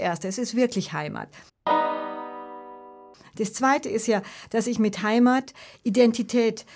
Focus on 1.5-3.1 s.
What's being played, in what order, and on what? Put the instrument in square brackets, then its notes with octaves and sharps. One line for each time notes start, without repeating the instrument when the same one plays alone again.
[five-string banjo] G3 B3 D#4 D#5